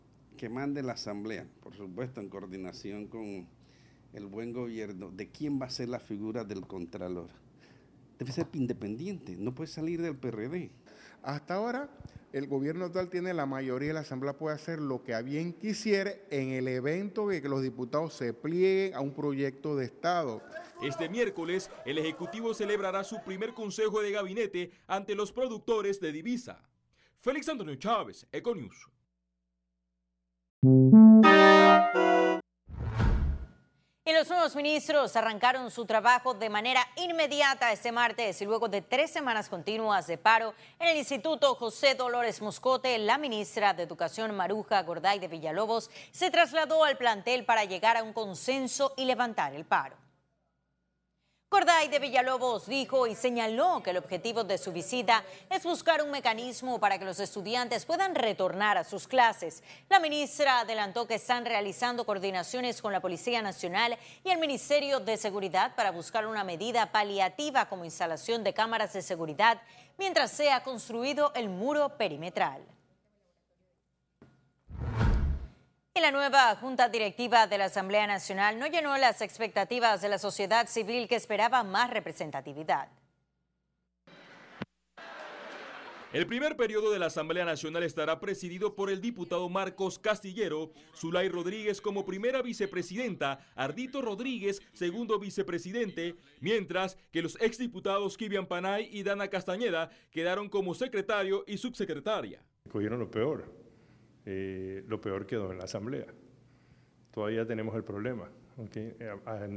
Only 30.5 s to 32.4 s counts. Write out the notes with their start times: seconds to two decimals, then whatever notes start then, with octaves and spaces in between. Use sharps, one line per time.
30.63 C3
30.92 A3
31.23 G3 D#4 A6
31.59 F5
31.95 F#3 E4 B4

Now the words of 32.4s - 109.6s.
Y los nuevos ministros arrancaron su trabajo de manera inmediata este martes y luego de tres semanas continuas de paro en el Instituto José Dolores Moscote, la ministra de Educación Maruja Gorday de Villalobos se trasladó al plantel para llegar a un consenso y levantar el paro. Corday de Villalobos dijo y señaló que el objetivo de su visita es buscar un mecanismo para que los estudiantes puedan retornar a sus clases. La ministra adelantó que están realizando coordinaciones con la Policía Nacional y el Ministerio de Seguridad para buscar una medida paliativa como instalación de cámaras de seguridad mientras sea construido el muro perimetral. La nueva Junta Directiva de la Asamblea Nacional no llenó las expectativas de la sociedad civil que esperaba más representatividad. El primer periodo de la Asamblea Nacional estará presidido por el diputado Marcos Castillero, Zulay Rodríguez como primera vicepresidenta, Ardito Rodríguez segundo vicepresidente, mientras que los exdiputados Kivian Panay y Dana Castañeda quedaron como secretario y subsecretaria. Cogieron lo peor eh, lo peor quedó en la Asamblea. Todavía tenemos el problema. Eh,